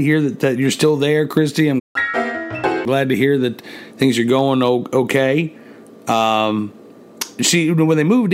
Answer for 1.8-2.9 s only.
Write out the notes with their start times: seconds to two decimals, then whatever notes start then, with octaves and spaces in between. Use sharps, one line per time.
1.95 E6 F6 G#6 A#6 B6 C#7
2.14 A#3 B3 G4 E5 F5
2.34 E4
2.50 B1 D#4 E7
2.64 E3 C4 F#4 G#4 A4 C5